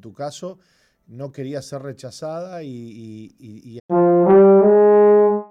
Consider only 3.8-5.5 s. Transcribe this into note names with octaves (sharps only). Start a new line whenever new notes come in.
F3
G3
G#3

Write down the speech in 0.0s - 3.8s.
tu caso, no querías ser rechazada y,